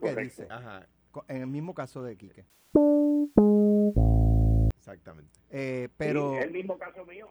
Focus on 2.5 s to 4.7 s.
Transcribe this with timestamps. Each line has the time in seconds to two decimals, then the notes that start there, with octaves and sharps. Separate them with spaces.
2.75 D4
3.37 G#3
3.96 A1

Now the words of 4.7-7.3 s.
exactamente. Eh, pero Sí, el mismo caso mío.